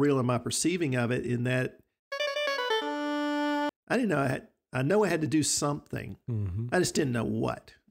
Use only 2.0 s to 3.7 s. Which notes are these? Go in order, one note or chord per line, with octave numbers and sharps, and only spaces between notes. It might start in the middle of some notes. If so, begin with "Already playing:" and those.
C#5
D5
C#5
D5
C#5
B4
A4
D4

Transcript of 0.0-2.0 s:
real in my perceiving of it. In that